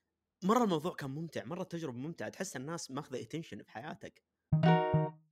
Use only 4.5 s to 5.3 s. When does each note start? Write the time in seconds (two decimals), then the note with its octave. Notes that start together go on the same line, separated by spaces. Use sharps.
4.53 D#3
4.63 E3 D#4 F#4 A#4
4.94 D#3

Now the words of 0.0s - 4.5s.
مرة الموضوع كان ممتع مرة تجربه ممتعة تحس الناس ماخذة attention في حياتك.